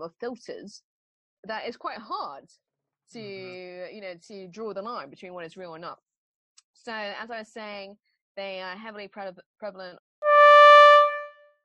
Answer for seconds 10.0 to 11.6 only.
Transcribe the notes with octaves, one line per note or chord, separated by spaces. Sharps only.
D5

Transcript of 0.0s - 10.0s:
of filters that is quite hard to Mhm. you know to draw the line between what is real or not so as i was saying they are heavily pre- prevalent